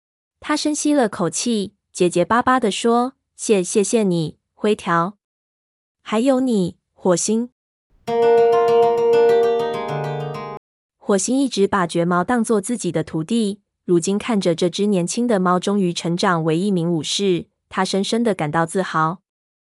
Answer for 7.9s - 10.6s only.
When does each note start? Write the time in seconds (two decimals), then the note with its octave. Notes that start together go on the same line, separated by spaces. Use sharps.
8.07 A#3
8.22 D4
8.37 A#3
8.52 F4
8.68 A#3
8.82 A#3
8.97 A#3
9.13 D4
9.29 G4
9.43 G4
9.59 D#4
9.74 G#3
9.88 D3
10.04 G4
10.20 D#4
10.34 G#3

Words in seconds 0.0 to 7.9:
他深吸了口气，结结巴巴地说：“谢谢谢你，灰条，还有你，火星。”